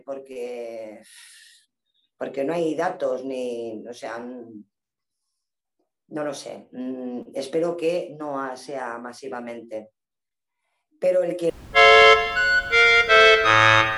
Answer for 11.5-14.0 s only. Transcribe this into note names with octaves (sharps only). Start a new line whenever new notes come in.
A4 C#5 F5 C6
F#6
A#4 F5
A4 C5 E5
A2 D#6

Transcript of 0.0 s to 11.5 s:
porque porque no hay datos ni, o sea, no lo sé. Mm, espero que no sea masivamente. Pero el que